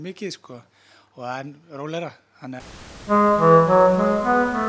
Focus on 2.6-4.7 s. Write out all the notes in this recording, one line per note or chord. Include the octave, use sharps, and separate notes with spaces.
G#3
E3
F#3
G#3
B3
A3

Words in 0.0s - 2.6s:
mikið, sko, og það er rólera. Þannig